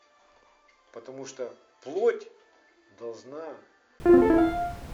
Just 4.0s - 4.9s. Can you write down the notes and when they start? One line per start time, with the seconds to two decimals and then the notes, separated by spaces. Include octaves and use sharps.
4.06 F4
4.14 C4
4.22 A4
4.30 E4
4.38 F5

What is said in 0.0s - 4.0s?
Потому что плоть должна